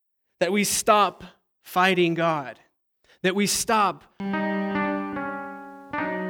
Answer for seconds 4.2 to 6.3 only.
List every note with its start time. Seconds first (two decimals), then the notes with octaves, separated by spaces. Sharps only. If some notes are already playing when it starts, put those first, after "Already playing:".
Already playing: G3
4.33 D#4
4.75 D4
5.16 C#4
5.93 D4
5.98 F#3 D#4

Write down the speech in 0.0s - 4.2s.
that we stop fighting God, that we stop